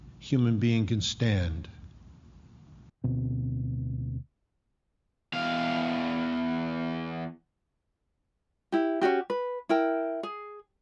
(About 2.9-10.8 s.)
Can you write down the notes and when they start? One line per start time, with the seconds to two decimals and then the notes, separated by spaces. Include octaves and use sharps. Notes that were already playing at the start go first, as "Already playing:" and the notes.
3.04 D1 D2 B2 C4
5.33 E2 F5
8.72 E4 G4
9.02 C#4 D#4 F#4 G4
9.30 B4
9.69 E4 A#4 G5
10.23 G#4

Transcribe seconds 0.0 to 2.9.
human being can stand